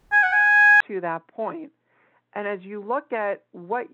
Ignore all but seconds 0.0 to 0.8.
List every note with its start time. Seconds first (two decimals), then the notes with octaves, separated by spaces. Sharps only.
0.12 G#5
0.23 F#5
0.33 G#5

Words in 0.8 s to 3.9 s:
to that point. And as you look at what